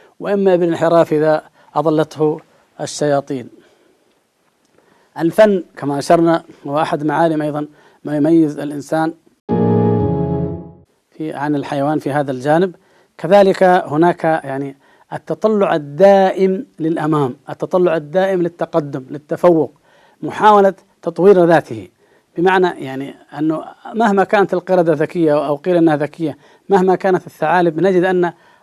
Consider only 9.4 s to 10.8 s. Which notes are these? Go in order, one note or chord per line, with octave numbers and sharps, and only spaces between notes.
A2 F3 A#3 D4 G#4
F2 C#3 E3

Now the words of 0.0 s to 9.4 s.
وإما بالانحراف إذا أضلته الشياطين. الفن كما أشرنا هو أحد معالم أيضا ما يميز الإنسان